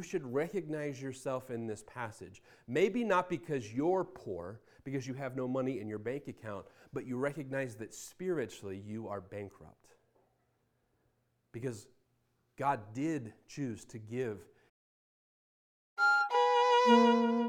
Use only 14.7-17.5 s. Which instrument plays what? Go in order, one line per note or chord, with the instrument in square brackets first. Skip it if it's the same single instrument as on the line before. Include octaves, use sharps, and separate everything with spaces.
[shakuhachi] G#5 [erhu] F6
[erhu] B4 [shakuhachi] G#5
[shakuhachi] A#3